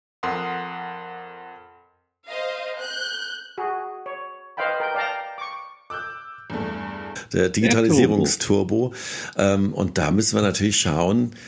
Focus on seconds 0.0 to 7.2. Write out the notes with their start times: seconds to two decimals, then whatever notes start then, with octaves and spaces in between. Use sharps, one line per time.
0.23 F2 A4 A#4 F#5 C6 D#6
2.27 C5 D#5 F5
2.78 F#6 G6
3.58 F#4 G#4
4.06 C#5
4.57 B4 C5 D#5 F5 G5 B5
4.80 A#4 G5
4.95 D5 F5 G5 A5 A#5
5.38 C#6 D6
5.90 D6 E6 F#6 G6
6.50 E2 G2 A3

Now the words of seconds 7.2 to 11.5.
der, Digitalisierungsturbo. Ähm, und da müssen wir natürlich schauen,